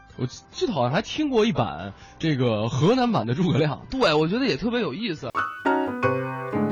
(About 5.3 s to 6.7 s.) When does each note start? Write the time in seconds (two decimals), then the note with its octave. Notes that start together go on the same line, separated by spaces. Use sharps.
5.35 C#6 D#6 E6 F#6
5.65 C#4 D#4 F#4 A5 A#5 F6
5.88 B3
6.03 C3 B4 C5 C#6 F#6 D#7
6.53 A2 D3 G#3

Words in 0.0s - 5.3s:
我记得好像还听过一版这个河南版的诸葛亮，对，我觉得也特别有意思。